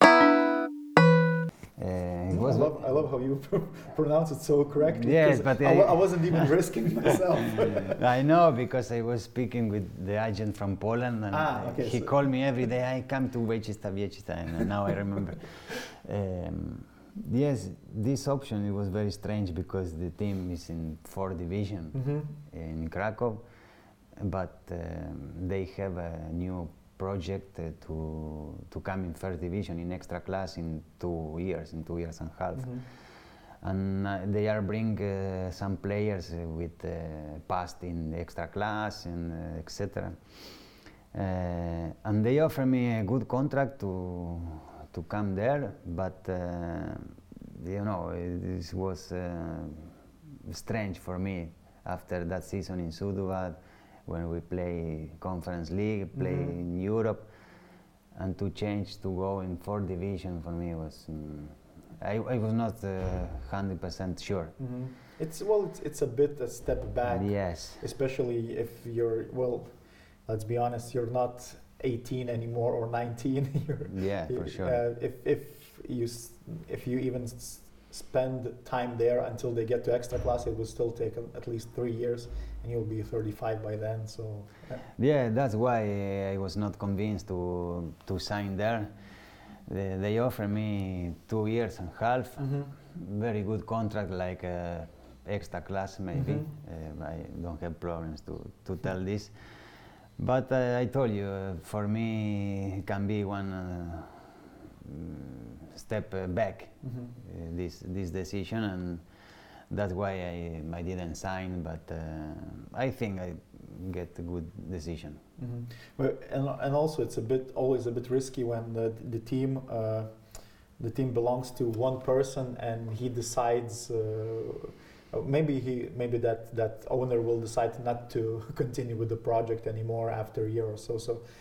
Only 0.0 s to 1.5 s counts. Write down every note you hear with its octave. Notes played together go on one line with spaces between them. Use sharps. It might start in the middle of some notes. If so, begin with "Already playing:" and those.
B3 E4 A#5 C#6
D4
E3 B4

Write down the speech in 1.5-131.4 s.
Uh, I, love, I love how you pronounce it so correctly. Yes, but I, I, wasn't even risking myself. I know because I was speaking with the agent from Poland, and ah, okay, he so. called me every day. I come to Wieczysta, Wieczysta, and now I remember. Um, Yes, this option it was very strange because the team is in fourth division mm-hmm. in Krakow, but um, they have a new project uh, to to come in first division in extra class in two years, in two years and a half. Mm-hmm. And uh, they are bring uh, some players uh, with uh, past in extra class and uh, etc. and they offer me a good contract to to come there, but uh, you know, this was uh, strange for me after that season in Sudovat when we play Conference League, play mm-hmm. in Europe, and to change to go in fourth division for me was. Um, I, I, was not uh, hundred uh, percent sure. Mm-hmm. It's well, it's, it's a bit a step back. Yes. Especially if you're well, let's be honest, you're not 18 anymore or 19 yeah for sure uh, if, if you if you even spend time there until they get to extra class it will still take at least three years and you'll be 35 by then so yeah, yeah that's why i was not convinced to to sign there. They, they offer me two years and a half. Mm-hmm. very good contract like uh, extra class maybe. Mm-hmm. uh, i don't have problems to, to tell this. But uh, I told you, uh, for me, it can be one uh, step back mm-hmm. this this decision, and that's why I, I didn't sign. But I think I get a good decision. Mm-hmm. Well, and, and also it's a bit always a bit risky when the, the team the team belongs to one person and he decides uh, uh, maybe he maybe that that owner will decide not to continue with the project anymore after a year or so so